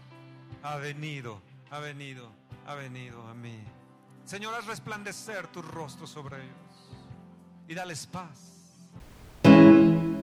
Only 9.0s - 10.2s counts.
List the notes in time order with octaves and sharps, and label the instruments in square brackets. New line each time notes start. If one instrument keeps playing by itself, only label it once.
[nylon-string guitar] E3 G#3 C#4